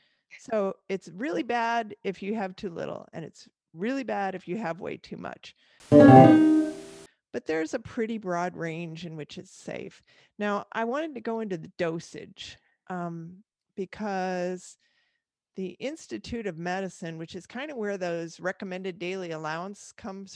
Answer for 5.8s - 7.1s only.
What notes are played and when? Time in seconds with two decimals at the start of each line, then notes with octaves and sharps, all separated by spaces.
5.92 D3
6.00 C#4
6.08 C3
6.16 E3
6.24 D#4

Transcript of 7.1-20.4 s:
But there's a pretty broad range in which it's safe. Now, I wanted to go into the dosage um, because the Institute of Medicine, which is kind of where those recommended daily allowance comes